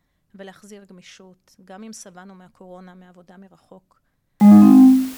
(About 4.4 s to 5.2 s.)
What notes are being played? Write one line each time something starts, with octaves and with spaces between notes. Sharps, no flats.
G#3
D#4
C4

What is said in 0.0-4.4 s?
ולהחזיר גמישות, גם אם שבענו מהקורונה, מעבודה מרחוק,